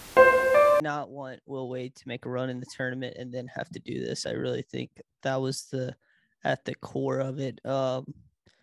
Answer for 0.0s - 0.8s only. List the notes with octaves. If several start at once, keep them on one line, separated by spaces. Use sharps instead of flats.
C5
D5